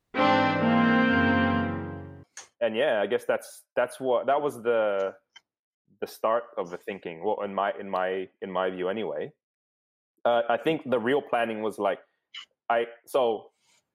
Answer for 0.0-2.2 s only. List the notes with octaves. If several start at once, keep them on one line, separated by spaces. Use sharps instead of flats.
G#2 E3 C4 D4
A#3 C4
F#2 C#3 E3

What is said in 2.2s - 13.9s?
and yeah, I guess that's that's what that was the the start of the thinking. Well, in my in my in my view, anyway. Uh, I think the real planning was like I so